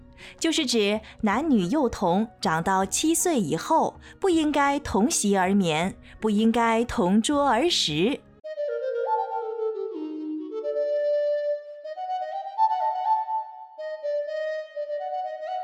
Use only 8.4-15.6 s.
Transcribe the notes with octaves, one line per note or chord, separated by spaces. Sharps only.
D#5
D5
A#4
C5
A#4
A5
G5
A#4
A4
A4
G4
F#4
D#4
F#4
A4
D5
D5
D#5
F#5
F#5
D#5
G5
G5
A5
F#5
D#5
F#5
A5
D#5
D5
D#5
D5
D5
F#5
F#5
D#5
D#5
F#5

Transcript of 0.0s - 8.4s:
就是指男女幼童长到七岁以后，不应该同席而眠，不应该同桌而食，